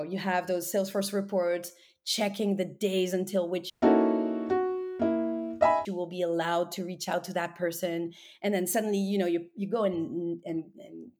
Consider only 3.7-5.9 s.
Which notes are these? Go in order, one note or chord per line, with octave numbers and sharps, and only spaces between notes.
A#3 C#4 D#4 E4 F#4 A4
F#4
A#3 E4
D#5 E5 G#5 B5